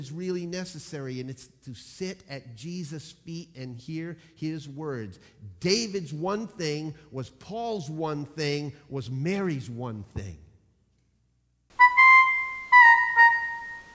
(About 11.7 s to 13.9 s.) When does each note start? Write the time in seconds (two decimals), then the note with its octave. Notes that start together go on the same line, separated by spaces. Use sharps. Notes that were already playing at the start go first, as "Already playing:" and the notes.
11.80 B5
11.97 C6
12.73 B5
12.83 A#5
13.17 A#5